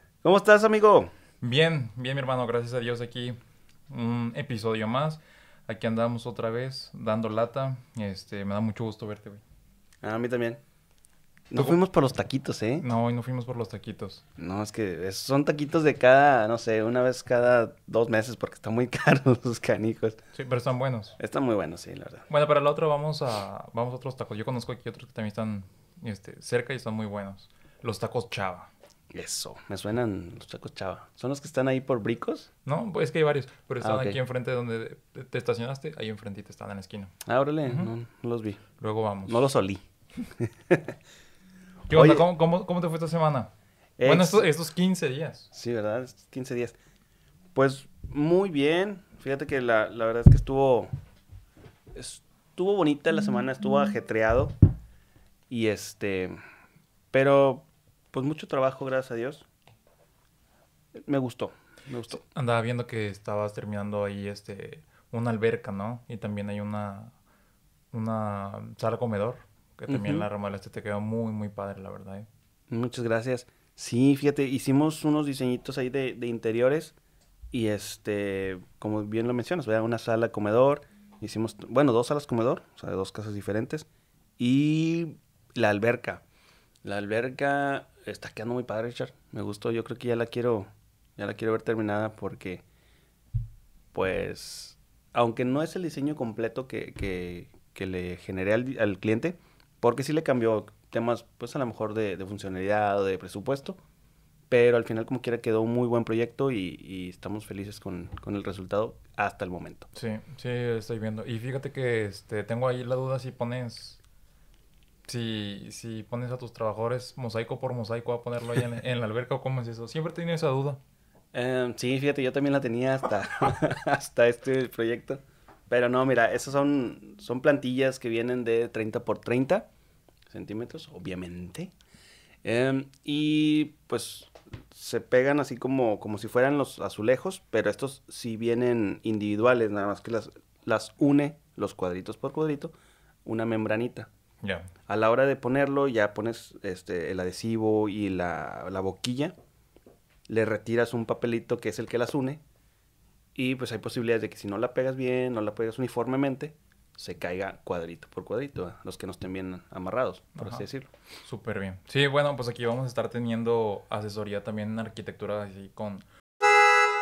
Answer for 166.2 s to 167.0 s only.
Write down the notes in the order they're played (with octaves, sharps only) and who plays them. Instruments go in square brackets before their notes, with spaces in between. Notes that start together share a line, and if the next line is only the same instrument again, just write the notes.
[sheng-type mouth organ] G#4 B4 E6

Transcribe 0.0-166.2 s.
¿Cómo estás, amigo? Bien, bien, mi hermano. Gracias a Dios aquí. Un episodio más. Aquí andamos otra vez dando lata. Este, me da mucho gusto verte, güey. A mí también. No ¿Tú- fuimos por los taquitos, ¿eh? No, hoy no fuimos por los taquitos. No, es que son taquitos de cada, no sé, una vez cada dos meses porque están muy caros los canijos. Sí, pero están buenos. Están muy buenos, sí, la verdad. Bueno, para la otra vamos a, vamos a otros tacos. Yo conozco aquí otros que también están este, cerca y están muy buenos. Los tacos chava. Eso, me suenan los tacos chava. ¿Son los que están ahí por bricos? No, pues es que hay varios, pero están Ah, aquí enfrente donde te- te estacionaste, ahí enfrentito están en la esquina. Ah, órale, no, no los vi. Luego vamos. No los olí. ¿Qué onda? Oye. ¿Cómo, cómo, cómo te fue esta semana? Ex- Bueno, estos, estos 15 días. Sí, ¿verdad? Es 15 días. Pues muy bien. Fíjate que la, la verdad es que estuvo. Estuvo bonita la semana, estuvo ajetreado. Y este. Pero, pues mucho trabajo, gracias a Dios. Me gustó, me gustó. Andaba viendo que estabas terminando ahí este una alberca, ¿no? Y también hay una una sala comedor que también Ujú. la remodelaste te quedó muy muy padre, la verdad. ¿eh? Muchas gracias. Sí, fíjate, hicimos unos diseñitos ahí de, de interiores. Y este, como bien lo mencionas, ¿verdad? una sala comedor. Hicimos, bueno, dos salas comedor, o sea, dos casas diferentes. Y la alberca. La alberca está quedando muy padre, Richard. Me gustó, yo creo que ya la quiero, ya la quiero ver terminada porque, pues, aunque no es el diseño completo que, que, que le generé al, al cliente, porque sí le cambió temas, pues a lo mejor de, funcionalidad o de presupuesto, pero al final como quiera quedó un muy buen proyecto y, y estamos felices con, con el resultado hasta el momento. Sí, sí, estoy viendo. Y fíjate que este tengo ahí la duda si pones si si pones a tus trabajadores mosaico por mosaico a ponerlo ahí en, en la alberca o cómo es eso. Siempre he tenido esa duda. Eh, sí, fíjate, yo también la tenía hasta, hasta este proyecto. Pero no, mira, esas son, son plantillas que vienen de 30 por 30 centímetros, obviamente. Em, y pues se pegan así como, como si fueran los azulejos, pero estos sí vienen individuales, nada más que las, las une los cuadritos por cuadrito, una membranita. A la hora de ponerlo, ya pones este, el adhesivo y la, la boquilla. Le retiras un papelito que es el que las une. Y pues hay posibilidades de que si no la pegas bien, no la pegas uniformemente, se caiga cuadrito por cuadrito. ¿eh? Los que no estén bien amarrados, por Ajá. así decirlo. Súper bien. Sí, bueno, pues aquí vamos a estar teniendo asesoría también en arquitectura así con,